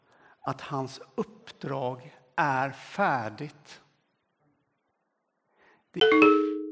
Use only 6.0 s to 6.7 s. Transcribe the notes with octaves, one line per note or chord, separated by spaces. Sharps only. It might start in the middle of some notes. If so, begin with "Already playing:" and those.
A4
D#4
G#4